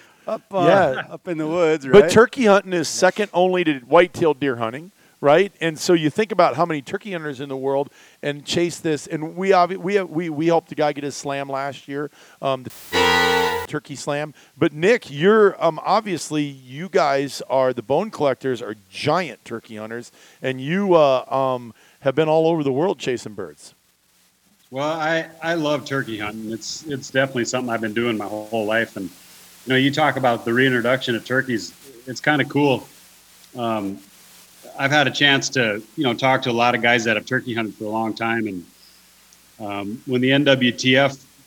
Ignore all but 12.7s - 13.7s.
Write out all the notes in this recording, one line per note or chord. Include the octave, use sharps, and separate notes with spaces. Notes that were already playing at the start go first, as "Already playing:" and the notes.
F2 A#4 A5 B5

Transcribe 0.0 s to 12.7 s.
up uh, Yeah. up in the woods. Right? But turkey hunting is second only to white-tailed deer hunting, right? And so you think about how many turkey hunters in the world and chase this. And we we we we helped the guy get his slam last year, um, the